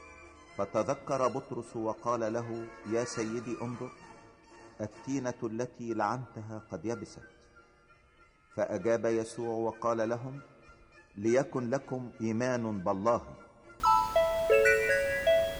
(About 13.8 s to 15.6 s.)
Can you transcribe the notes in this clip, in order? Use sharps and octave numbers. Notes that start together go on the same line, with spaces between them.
A5 B5 E6
E5
A4 C#5 E7
F#6 A#6 B6 D7
C#5 G#6 B6
E5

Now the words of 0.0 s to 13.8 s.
فتذكر بطرس وقال له يا سيدي انظر التينة التي لعنتها قد يبست. فأجاب يسوع وقال لهم ليكن لكم إيمان بالله